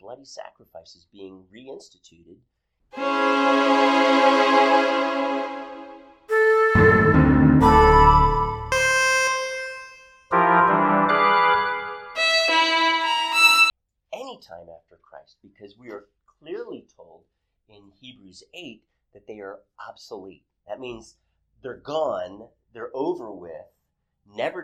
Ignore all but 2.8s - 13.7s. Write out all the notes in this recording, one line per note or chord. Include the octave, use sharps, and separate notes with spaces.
C#4 E4 G#4 C5 G#5
A4
F#2 A2 D#3
D2 D#3 C4
D1 A4 B5 D6
C5
F3 E4 F4 G4 A#4
E3 G3 D4
G#4 B4 F5 D6 F#6
E5
E4
A#5
E6